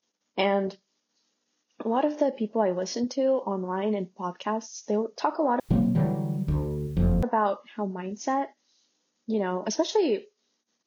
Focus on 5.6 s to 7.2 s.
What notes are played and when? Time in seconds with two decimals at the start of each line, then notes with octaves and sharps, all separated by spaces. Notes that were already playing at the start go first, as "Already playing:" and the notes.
5.70 B2 F#3 A#3 C4
5.95 D3 E3 F#3 G3
6.48 D2
6.97 F#1 F2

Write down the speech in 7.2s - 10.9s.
about how mindset, you know, especially